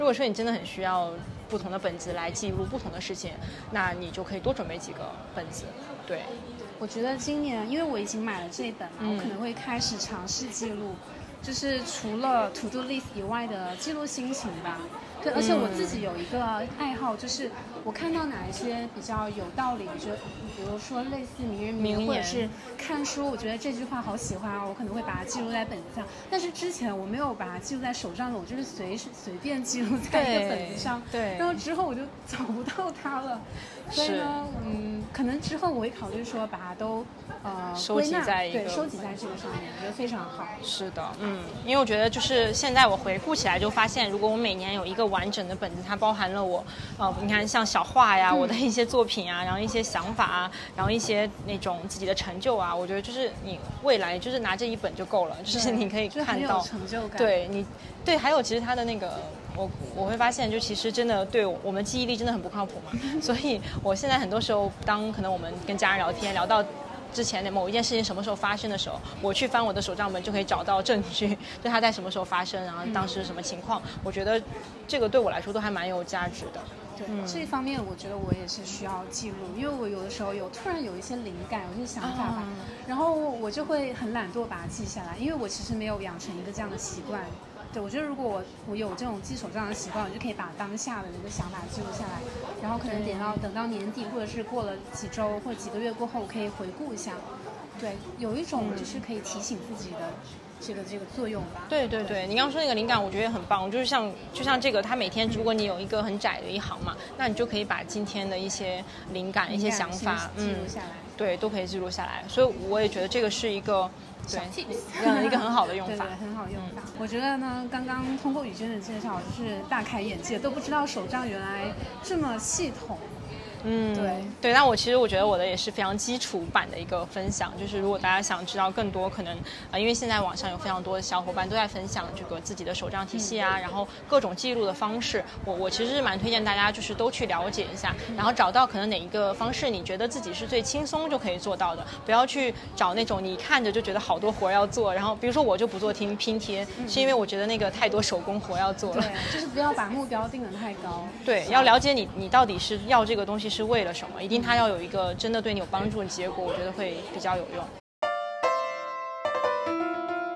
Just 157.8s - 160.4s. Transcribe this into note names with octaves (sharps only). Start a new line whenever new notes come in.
D5 F5
C5 E5
D5
C5
B4 D5
E4
F4
E4
F4